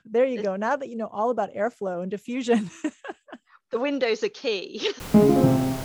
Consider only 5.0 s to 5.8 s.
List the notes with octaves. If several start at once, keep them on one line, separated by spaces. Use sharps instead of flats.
G#3
C#3
F4
C4
C3